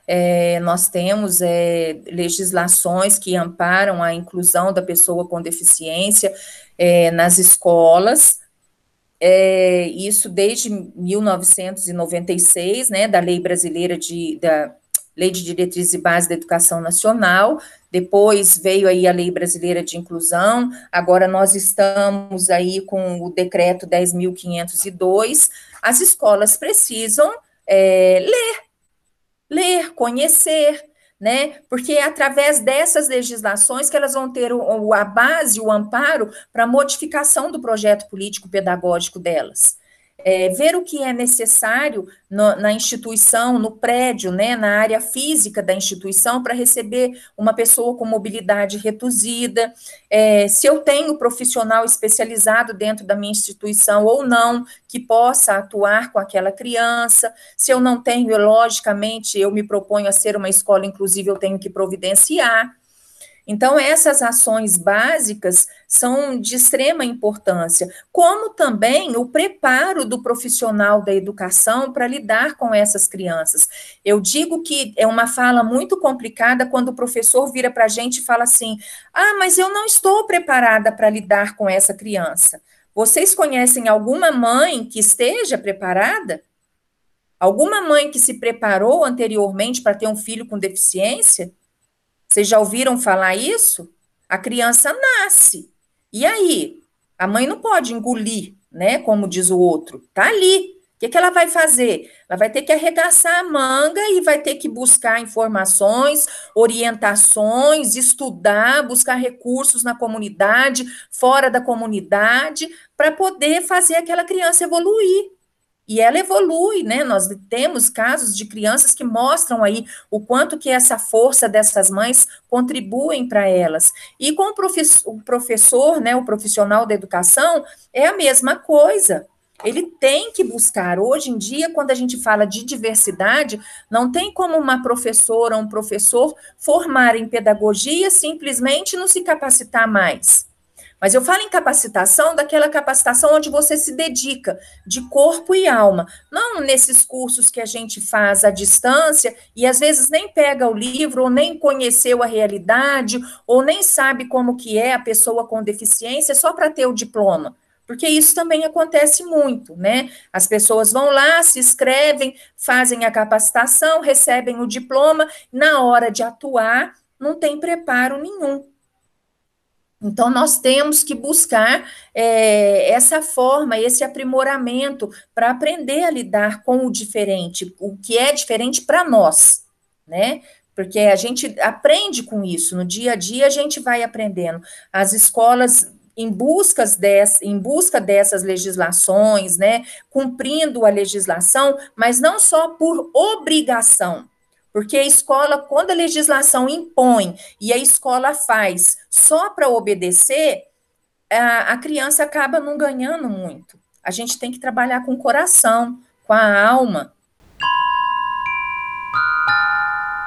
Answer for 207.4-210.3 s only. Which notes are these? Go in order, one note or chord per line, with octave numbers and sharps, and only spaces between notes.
B5 C6 G#6 F7
D7
D#6 F6 F#6
G#5 F6 A6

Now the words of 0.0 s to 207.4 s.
É, nós temos é, legislações que amparam a inclusão da pessoa com deficiência é, nas escolas, é, isso desde 1996, né, da Lei Brasileira de, da, Lei de Diretrizes e Bases da Educação Nacional, depois veio aí a Lei Brasileira de Inclusão, agora nós estamos aí com o Decreto 10.502, as escolas precisam é, ler, ler, conhecer, né? Porque é através dessas legislações que elas vão ter o, a base, o amparo para a modificação do projeto político pedagógico delas é, ver o que é necessário no, na instituição, no prédio, né, na área física da instituição, para receber uma pessoa com mobilidade reduzida, é, se eu tenho profissional especializado dentro da minha instituição ou não, que possa atuar com aquela criança, se eu não tenho, logicamente, eu me proponho a ser uma escola inclusive, eu tenho que providenciar. Então, essas ações básicas são de extrema importância, como também o preparo do profissional da educação para lidar com essas crianças. Eu digo que é uma fala muito complicada quando o professor vira para a gente e fala assim: ah, mas eu não estou preparada para lidar com essa criança. Vocês conhecem alguma mãe que esteja preparada? Alguma mãe que se preparou anteriormente para ter um filho com deficiência? Vocês já ouviram falar isso? A criança nasce. E aí? A mãe não pode engolir, né? Como diz o outro. Tá ali. O que, que ela vai fazer? Ela vai ter que arregaçar a manga e vai ter que buscar informações, orientações, estudar, buscar recursos na comunidade, fora da comunidade, para poder fazer aquela criança evoluir. E ela evolui, né? Nós temos casos de crianças que mostram aí o quanto que essa força dessas mães contribuem para elas. E com o, professor, o professor, né, o profissional da educação, é a mesma coisa. Ele tem que buscar. Hoje em dia, quando a gente fala de diversidade, não tem como uma professora ou um professor formar em pedagogia simplesmente não se capacitar mais. Mas eu falo em capacitação daquela capacitação onde você se dedica de corpo e alma, não nesses cursos que a gente faz à distância e às vezes nem pega o livro ou nem conheceu a realidade ou nem sabe como que é a pessoa com deficiência só para ter o diploma. Porque isso também acontece muito, né? As pessoas vão lá, se inscrevem, fazem a capacitação, recebem o diploma, na hora de atuar, não tem preparo nenhum. Então, nós temos que buscar é, essa forma, esse aprimoramento para aprender a lidar com o diferente, o que é diferente para nós, né? Porque a gente aprende com isso, no dia a dia a gente vai aprendendo. As escolas em, buscas dessa, em busca dessas legislações, né, cumprindo a legislação, mas não só por obrigação, porque a escola, quando a legislação impõe e a escola faz só para obedecer, a, a criança acaba não ganhando muito. A gente tem que trabalhar com o coração, com a alma,